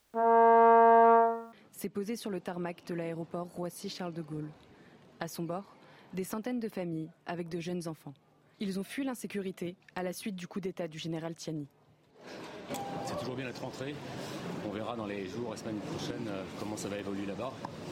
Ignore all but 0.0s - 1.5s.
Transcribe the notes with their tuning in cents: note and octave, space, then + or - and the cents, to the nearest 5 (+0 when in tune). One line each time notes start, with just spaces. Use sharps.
A#3 -25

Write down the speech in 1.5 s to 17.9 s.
s'est posé sur le tarmac de l'aéroport Roissy-Charles de Gaulle. À son bord, des centaines de familles avec de jeunes enfants. Ils ont fui l'insécurité à la suite du coup d'État du général Tiani. C'est toujours bien d'être rentré. On verra dans les jours et semaines prochaines euh, comment ça va évoluer là-bas.